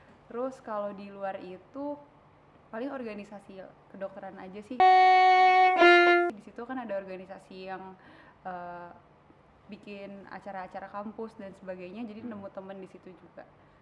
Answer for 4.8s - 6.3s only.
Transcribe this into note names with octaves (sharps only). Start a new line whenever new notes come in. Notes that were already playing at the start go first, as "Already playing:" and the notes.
Already playing: F#4
F4